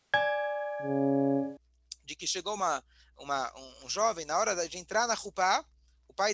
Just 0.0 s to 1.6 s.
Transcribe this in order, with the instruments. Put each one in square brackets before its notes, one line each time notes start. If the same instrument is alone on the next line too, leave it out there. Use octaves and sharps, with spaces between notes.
[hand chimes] D5 G#5 [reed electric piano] G#6
[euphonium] C#3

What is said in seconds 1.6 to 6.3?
de que chegou uma, uma um, jovem na hora de entrar na Rupá, pai